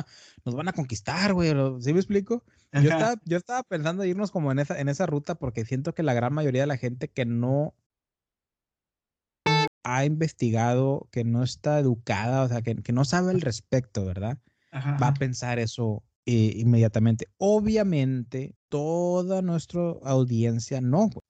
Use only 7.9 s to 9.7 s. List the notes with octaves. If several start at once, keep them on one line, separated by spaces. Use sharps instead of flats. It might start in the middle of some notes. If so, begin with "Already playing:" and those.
D#3 A4